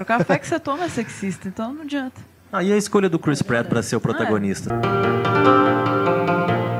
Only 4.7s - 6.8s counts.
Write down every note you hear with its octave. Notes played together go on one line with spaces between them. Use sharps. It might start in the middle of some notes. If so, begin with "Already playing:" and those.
Already playing: A#2
G3
A#2
G3
D4
G3 C4
A#2
G3
F3
F3
A#2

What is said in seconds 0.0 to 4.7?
O café que você toma é sexista, então não adianta. Ah, e a escolha do Chris Pratt pra ser o protagonista?